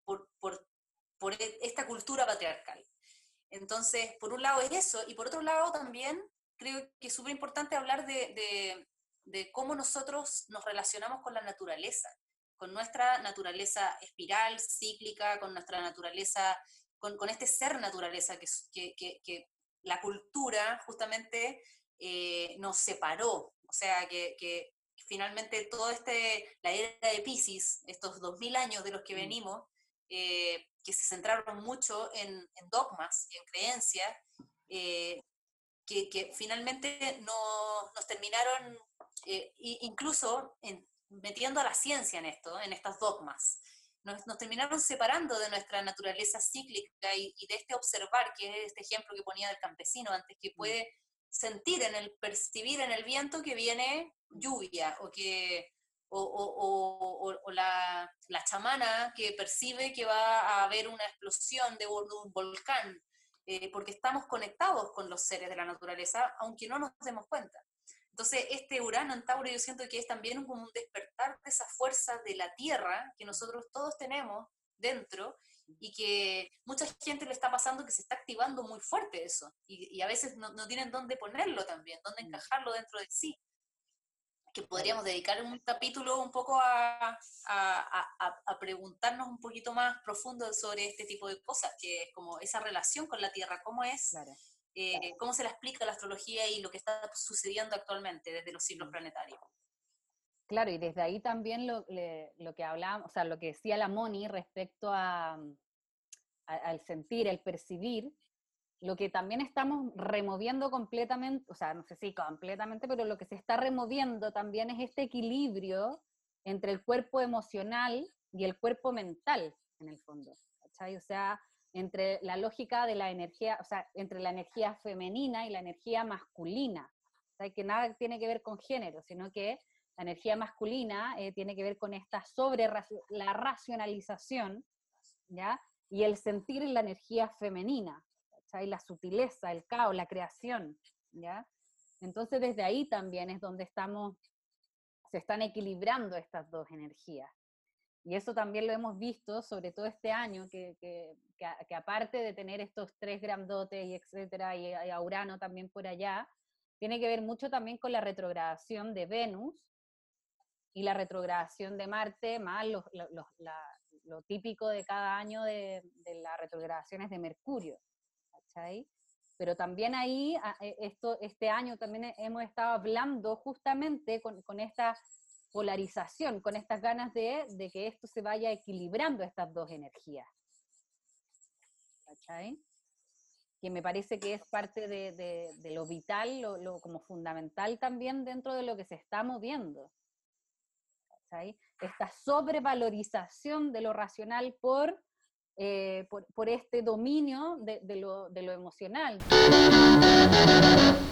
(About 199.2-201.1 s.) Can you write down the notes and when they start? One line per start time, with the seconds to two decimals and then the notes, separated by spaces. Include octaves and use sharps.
199.32 F#4 A4
199.42 D3
199.52 D4 F#4
199.71 D3 D4 F#4
200.02 F#2 D4 F#4
200.32 E3 E4 G#4
200.47 D4 F#4
200.62 F#2 D4 F#4
200.77 C#4 E4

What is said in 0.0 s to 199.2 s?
por, por, por, e, esta cultura patriarcal. Entonces, por un lado es eso, y por otro lado también creo que es súper importante hablar de, de, de, cómo nosotros nos relacionamos con la naturaleza, con nuestra naturaleza espiral, cíclica, con nuestra naturaleza, con, con este ser naturaleza que, que, que, la cultura justamente eh, nos separó, o sea, que, finalmente todo este, la era de Pisces, estos 2000 años de los que mm. venimos, eh, que se centraron mucho en, dogmas y en creencias, eh, que, finalmente no, nos terminaron eh, incluso metiendo a la ciencia en esto, en estos dogmas. Nos, terminaron separando de nuestra naturaleza cíclica y, y, de este observar, que es este ejemplo que ponía del campesino antes, que mm. puede sentir en el, percibir en el viento que viene lluvia o que o, la, chamana que percibe que va a haber una explosión de, un volcán, eh, porque estamos conectados con los seres de la naturaleza, aunque no nos demos cuenta. Entonces, este Urano en Tauro yo siento que es también como un despertar de esa fuerza de la Tierra que nosotros todos tenemos dentro y que mucha gente le está pasando que se está activando muy fuerte eso y, a veces no, no, tienen dónde ponerlo también, dónde mm. encajarlo dentro de sí. Que podríamos dedicar un capítulo un poco a, a, a, preguntarnos un poquito más profundo sobre este tipo de cosas, que es como esa relación con la Tierra, cómo es, eh, cómo se la explica la astrología y lo que está sucediendo actualmente desde los siglos mm. planetarios. Claro, y desde ahí también lo, que hablaba, o sea, lo que decía la Moni respecto a, al sentir, el percibir, lo que también estamos removiendo completamente, o sea, no sé si completamente, pero lo que se está removiendo también es este equilibrio entre el cuerpo emocional y el cuerpo mental, en el fondo. ¿cachai? O sea, entre la lógica de la energía, o sea, entre la energía femenina y la energía masculina. O sea, que nada tiene que ver con género, sino que la energía masculina eh, tiene que ver con esta sobre la racionalización, ¿ya? Y el sentir la energía femenina, ¿cachai? La sutileza, el caos, la creación, ¿ya? Entonces desde ahí también es donde estamos, se están equilibrando estas dos energías. Y eso también lo hemos visto, sobre todo este año, que, que, que, aparte de tener estos tres grandotes y etcétera, y, a Urano también por allá, tiene que ver mucho también con la retrogradación de Venus y la retrogradación de Marte, más lo, típico de cada año de, las retrogradaciones de Mercurio. ¿Cachai? Pero también ahí, e, esto, este año también hemos estado hablando justamente con, con esta polarización, con estas ganas de, que esto se vaya equilibrando estas dos energías. ¿Cachai? Que me parece que es parte de, lo vital, lo, como fundamental también dentro de lo que se está moviendo. ¿Cachai? Esta sobrevalorización de lo racional por, eh, por, este dominio de, lo, emocional,